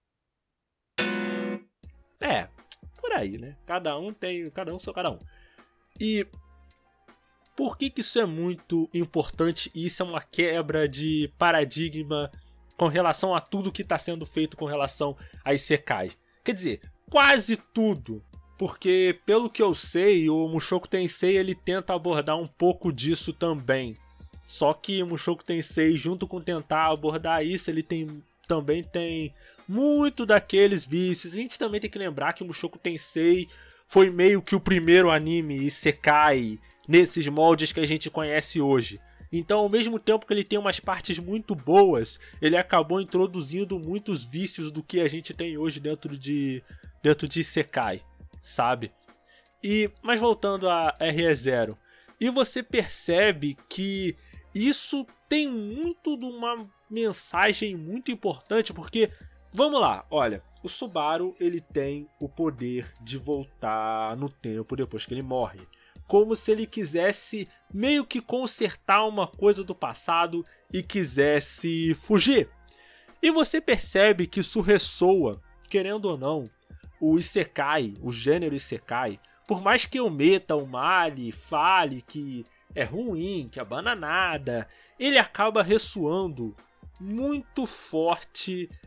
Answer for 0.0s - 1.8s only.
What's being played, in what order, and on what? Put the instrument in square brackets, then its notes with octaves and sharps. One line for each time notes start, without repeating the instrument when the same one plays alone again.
[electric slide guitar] F#3 G#3 B3 F4 B4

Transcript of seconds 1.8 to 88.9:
É, por aí, né? Cada um tem, cada um seu cada um. E por que, que isso é muito importante e isso é uma quebra de paradigma com relação a tudo que está sendo feito com relação a Isekai? Quer dizer, quase tudo. Porque, pelo que eu sei, o Mushoku Tensei ele tenta abordar um pouco disso também. Só que o Mushoku Tensei, junto com tentar abordar isso, ele tem também tem muito daqueles vícios. A gente também tem que lembrar que o Mushoku Tensei foi meio que o primeiro anime Isekai nesses moldes que a gente conhece hoje. Então, ao mesmo tempo que ele tem umas partes muito boas, ele acabou introduzindo muitos vícios do que a gente tem hoje dentro de dentro de Sekai, sabe? E mas voltando a RE0, e você percebe que isso tem muito de uma mensagem muito importante, porque vamos lá, olha, o Subaru ele tem o poder de voltar no tempo depois que ele morre como se ele quisesse meio que consertar uma coisa do passado e quisesse fugir. E você percebe que isso ressoa, querendo ou não, o Isekai, o gênero Isekai, por mais que eu meta o Mali, fale que é ruim, que é bananada, ele acaba ressoando muito forte